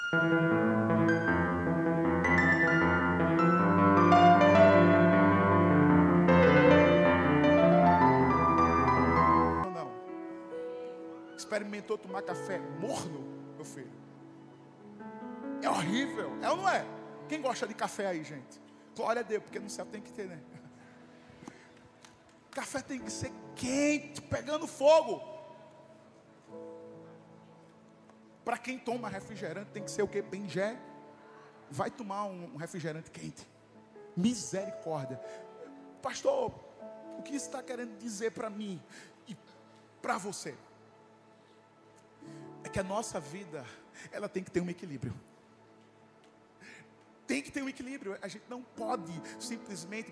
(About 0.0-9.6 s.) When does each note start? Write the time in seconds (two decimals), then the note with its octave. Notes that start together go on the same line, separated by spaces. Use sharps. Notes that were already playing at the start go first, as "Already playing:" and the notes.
Already playing: F6
0.13 E3
0.32 E3
0.51 A2
0.71 A2
0.90 E3
1.08 E3 G6
1.28 F2
1.48 F2
1.67 E3
1.86 E3
2.05 F2
2.24 F2 B6
2.38 E3 A6
2.52 A6
2.63 E3 F6
2.81 F2
3.01 F2
3.20 E3
3.39 F3 E6
3.59 G2
3.78 G2
3.97 F3 D6
4.12 F3 F5
4.35 G2
4.41 D5
4.55 G2 E5
4.74 F3
4.93 F3
5.13 G2
5.32 G2
5.51 F3
5.70 D3
5.90 F2
6.09 F3
6.28 F2 C5
6.43 D3 B4
6.56 C5
6.66 F2 D5
6.86 F3
7.05 F2
7.24 D3
7.44 F2 D5
7.58 F3 E5
7.72 F5
7.82 F2 A5
8.01 C3 B5
8.20 E2
8.30 D6
8.39 E3
8.58 E2 D6
8.78 C3
8.88 B5
8.97 E2
9.16 E3 C6
9.36 E2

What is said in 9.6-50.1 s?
ou não? Experimentou tomar café morno, meu filho? É horrível, é ou não é? Quem gosta de café aí, gente? Glória a Deus, porque no céu tem que ter, né? Café tem que ser quente, pegando fogo. Para quem toma refrigerante tem que ser o que? Bengé. Vai tomar um refrigerante quente. Misericórdia. Pastor, o que está querendo dizer para mim e para você? É que a nossa vida, ela tem que ter um equilíbrio. Tem que ter um equilíbrio. A gente não pode simplesmente